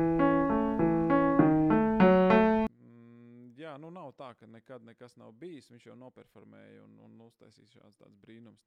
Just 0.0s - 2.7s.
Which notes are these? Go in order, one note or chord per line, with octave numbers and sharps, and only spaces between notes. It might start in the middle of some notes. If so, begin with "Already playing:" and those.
Already playing: E3
C#4
A3
E3
C#4
D#3
A3
F#3
A3